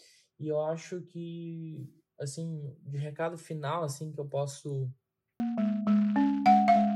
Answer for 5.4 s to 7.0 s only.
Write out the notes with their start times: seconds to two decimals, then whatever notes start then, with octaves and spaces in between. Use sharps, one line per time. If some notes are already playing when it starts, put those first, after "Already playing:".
Already playing: A#3
5.58 G#3
5.87 G#3
6.16 C#4
6.46 G#3 F#5
6.68 F5
6.76 G#3